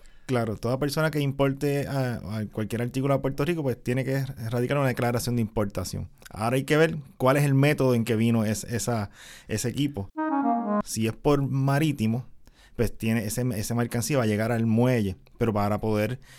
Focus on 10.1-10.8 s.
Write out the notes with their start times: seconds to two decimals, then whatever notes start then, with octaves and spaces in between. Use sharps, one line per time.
10.17 D#4
10.30 C#4
10.43 A#3
10.57 G#3